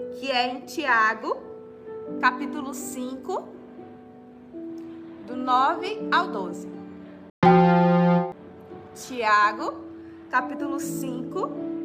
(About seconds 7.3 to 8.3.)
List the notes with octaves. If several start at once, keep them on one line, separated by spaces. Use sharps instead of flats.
F3 F#4 G5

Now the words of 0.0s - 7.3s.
que é em Tiago, capítulo 5, do 9 ao 12.